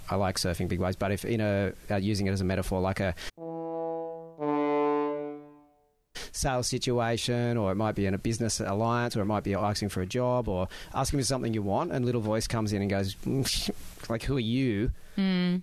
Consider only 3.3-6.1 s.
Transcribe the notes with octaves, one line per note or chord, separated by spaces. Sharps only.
E3
D3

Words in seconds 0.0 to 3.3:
I like surfing big waves, but if you know, uh, using it as a metaphor, like a